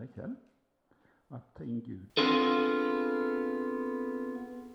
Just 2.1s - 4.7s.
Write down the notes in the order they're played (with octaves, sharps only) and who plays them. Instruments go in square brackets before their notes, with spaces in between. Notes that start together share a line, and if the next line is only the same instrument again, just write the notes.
[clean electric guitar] B3 C4 D4 F4 G#4 A4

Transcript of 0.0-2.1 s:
ikväll. Och Att ta in Gud